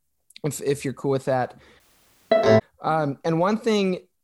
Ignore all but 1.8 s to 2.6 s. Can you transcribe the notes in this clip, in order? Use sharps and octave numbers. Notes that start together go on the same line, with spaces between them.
E5
A2 C3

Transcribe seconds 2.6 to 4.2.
Um, and one thing